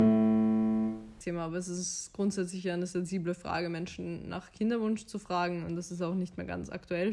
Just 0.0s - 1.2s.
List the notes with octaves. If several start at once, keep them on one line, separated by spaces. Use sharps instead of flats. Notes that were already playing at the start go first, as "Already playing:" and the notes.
Already playing: A2